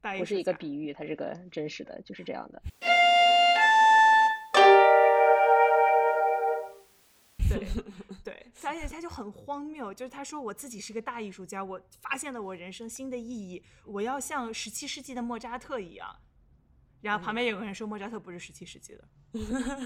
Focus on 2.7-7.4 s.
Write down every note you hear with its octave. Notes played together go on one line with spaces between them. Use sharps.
F5
A5
G4 A#4 D5 D#5 G5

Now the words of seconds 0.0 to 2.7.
不是一个比喻，它是个真实的，就是这样的。